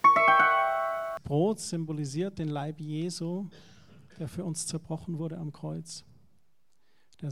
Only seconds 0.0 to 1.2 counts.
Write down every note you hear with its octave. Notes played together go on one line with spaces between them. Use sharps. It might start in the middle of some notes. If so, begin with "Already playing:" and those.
C#6
E5
G5
F#5